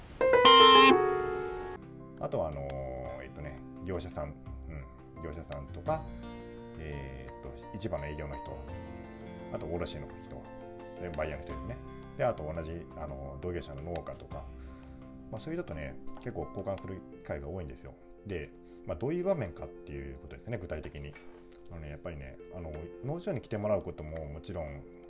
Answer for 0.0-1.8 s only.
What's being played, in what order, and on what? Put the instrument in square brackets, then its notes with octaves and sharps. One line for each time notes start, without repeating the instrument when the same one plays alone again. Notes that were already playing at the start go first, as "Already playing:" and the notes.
[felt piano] C5
B4
[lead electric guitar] C4 [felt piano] A#4
[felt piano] A4
G#4
F#4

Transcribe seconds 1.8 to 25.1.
あとはあのえっとね業者さん、うん、業者さんとかえー、っと市場の営業の人あと卸の人バイヤーの人ですね。であと同じあの同業者の農家とか、まあ、そういう人とね結構交換する機会が多いんですよ。で、まあ、どういう場面かっていうことですね具体的に。あのね、やっぱりねあの農場に来てもらうことももちろん